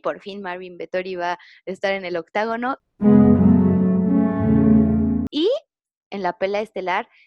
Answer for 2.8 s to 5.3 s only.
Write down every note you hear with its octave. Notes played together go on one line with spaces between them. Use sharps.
F#2 C#3 G#3 B3
F#3 A3
G#2
A3 C#4
E2 C#3